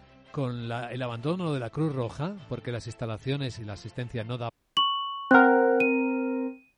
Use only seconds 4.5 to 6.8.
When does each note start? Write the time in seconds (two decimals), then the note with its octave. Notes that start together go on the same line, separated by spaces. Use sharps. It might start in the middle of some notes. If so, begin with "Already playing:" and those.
4.77 C#6 F#7
5.31 C4 A#4 F#5 F#6
5.80 D#7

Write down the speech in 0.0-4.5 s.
con el abandono de la Cruz Roja, porque las instalaciones y la asistencia no da